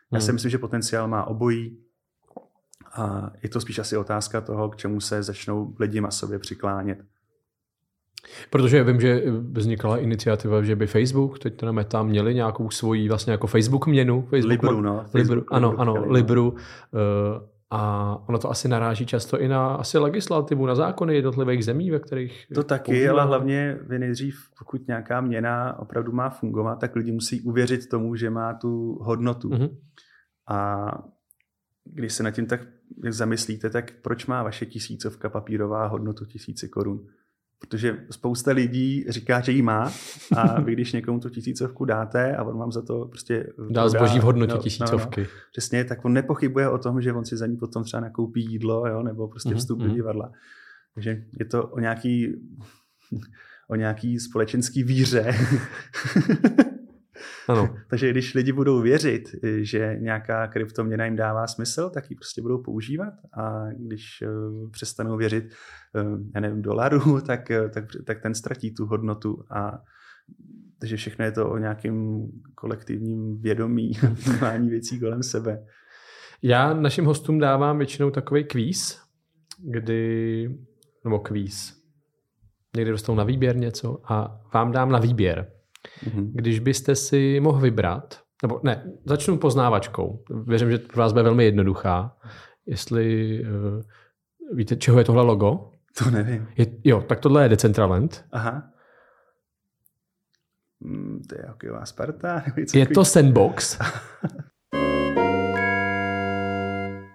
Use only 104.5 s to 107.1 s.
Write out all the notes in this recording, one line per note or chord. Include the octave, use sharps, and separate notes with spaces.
D2 C#4 C#5 C6
G2 A#4 F5
B5 G#6 C#7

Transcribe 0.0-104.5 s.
Já si hmm. myslím, že potenciál má obojí a je to spíš asi otázka toho, k čemu se začnou lidi masově přiklánět. Protože vím, že vznikala iniciativa, že by Facebook, teď teda Meta, měli nějakou svoji vlastně jako Facebook měnu. Facebook Libru, no. Facebook, Libru, ano, ano, Libru. Uh, a ono to asi naráží často i na asi legislativu, na zákony jednotlivých zemí, ve kterých... To taky, používá. ale hlavně vy nejdřív, pokud nějaká měna opravdu má fungovat, tak lidi musí uvěřit tomu, že má tu hodnotu. Mm-hmm. A když se nad tím tak zamyslíte, tak proč má vaše tisícovka papírová hodnotu tisíce korun? Protože spousta lidí říká, že ji má a vy když někomu tu tisícovku dáte a on vám za to prostě... Dá zboží v hodnotě no, tisícovky. No, no, přesně, tak on nepochybuje o tom, že on si za ní potom třeba nakoupí jídlo jo, nebo prostě mhm, vstup mm-hmm. do divadla. Takže je to o nějaký, o nějaký společenský víře. Ano. Takže když lidi budou věřit, že nějaká kryptoměna jim dává smysl, tak ji prostě budou používat a když uh, přestanou věřit, uh, já nevím, dolaru, tak, tak, tak ten ztratí tu hodnotu a takže všechno je to o nějakém kolektivním vědomí, vnímání věcí kolem sebe. Já našim hostům dávám většinou takový kvíz, kdy, nebo kvíz, někdy dostanou na výběr něco a vám dám na výběr Mm-hmm. Když byste si mohl vybrat, nebo ne, začnu poznávačkou. Věřím, že pro vás bude velmi jednoduchá. Jestli uh, víte, čeho je tohle logo? To nevím. Je, jo, tak tohle je Decentraland. Aha. Mm, to je hokejová Sparta? Je to Sandbox.